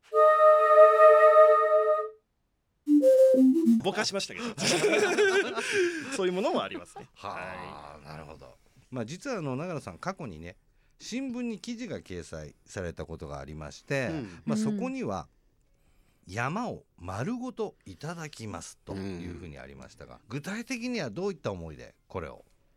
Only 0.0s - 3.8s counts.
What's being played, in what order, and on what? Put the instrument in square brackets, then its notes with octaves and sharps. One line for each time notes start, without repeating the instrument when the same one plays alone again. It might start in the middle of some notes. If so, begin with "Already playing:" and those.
[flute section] A4 D#5 D#6
[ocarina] D4
C5
C5
C4
E4
A#3